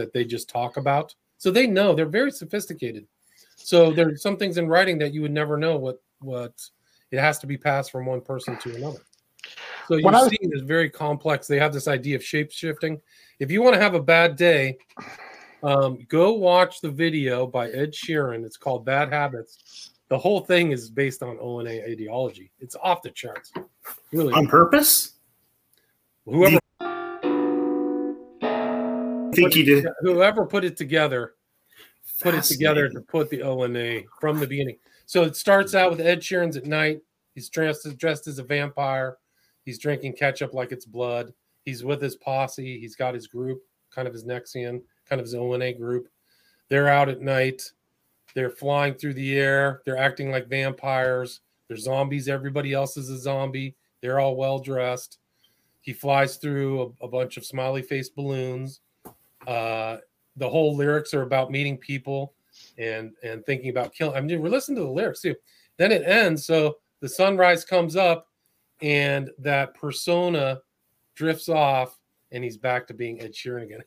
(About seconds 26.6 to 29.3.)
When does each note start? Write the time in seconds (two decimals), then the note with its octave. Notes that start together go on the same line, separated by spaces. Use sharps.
26.81 F4 G4
27.23 B3 D4 F4 F#4 B4
28.42 B3 A4 C#5 D#5 E5 G#5